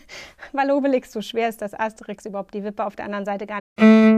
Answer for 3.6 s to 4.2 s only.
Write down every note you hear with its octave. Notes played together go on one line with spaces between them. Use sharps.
A3